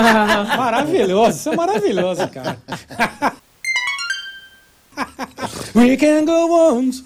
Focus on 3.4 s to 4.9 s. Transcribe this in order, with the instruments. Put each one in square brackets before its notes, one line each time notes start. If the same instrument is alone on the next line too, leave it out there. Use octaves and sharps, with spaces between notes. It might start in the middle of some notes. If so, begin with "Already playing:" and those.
[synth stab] C7
B5
C#6
F6
G6